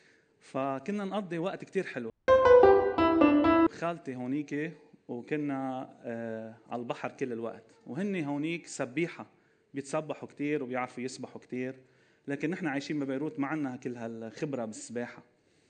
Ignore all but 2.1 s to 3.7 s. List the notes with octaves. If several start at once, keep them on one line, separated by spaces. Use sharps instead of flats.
C5
B4
G4
E4
D4
E4